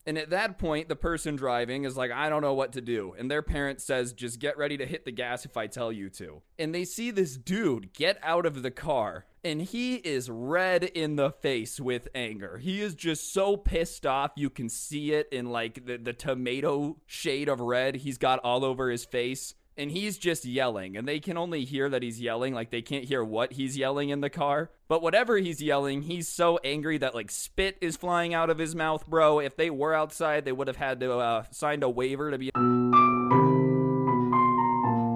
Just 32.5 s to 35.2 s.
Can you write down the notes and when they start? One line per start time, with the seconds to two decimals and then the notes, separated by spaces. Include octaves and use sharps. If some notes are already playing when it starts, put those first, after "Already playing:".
32.55 B2 E6
32.93 D6
33.31 C3 D#3 B5
34.07 B2 B5
34.32 C6
34.58 A#5
34.83 A#2 A5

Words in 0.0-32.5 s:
And at that point, the person driving is like, I don't know what to do. And their parent says, just get ready to hit the gas if I tell you to. And they see this dude get out of the car and he is red in the face with anger. He is just so pissed off. You can see it in like the, the tomato shade of red he's got all over his face and he's just yelling and they can only hear that he's yelling like they can't hear what he's yelling in the car. But whatever he's yelling he's so angry that like spit is flying out of his mouth bro. If they were outside they would have had to uh, signed a waiver to be